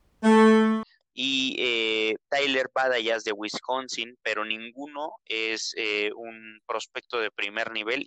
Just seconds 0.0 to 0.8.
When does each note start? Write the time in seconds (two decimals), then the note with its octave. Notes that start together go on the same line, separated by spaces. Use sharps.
0.24 A3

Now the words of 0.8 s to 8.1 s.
y eh, Tyler Badayas de Wisconsin, pero ninguno es eh, un prospecto de primer nivel